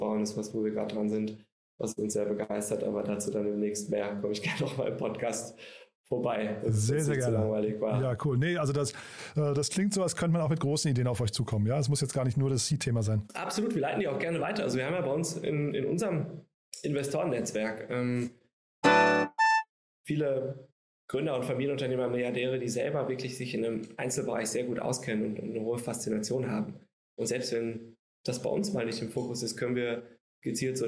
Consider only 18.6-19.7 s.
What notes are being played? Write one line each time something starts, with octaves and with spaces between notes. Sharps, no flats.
A2 F#3 D4 B4 A5
A5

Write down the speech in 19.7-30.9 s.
viele Gründer und Familienunternehmer, Milliardäre, die selber wirklich sich in einem Einzelbereich sehr gut auskennen und, und eine hohe Faszination haben. Und selbst wenn das bei uns mal nicht im Fokus ist, können wir gezielt so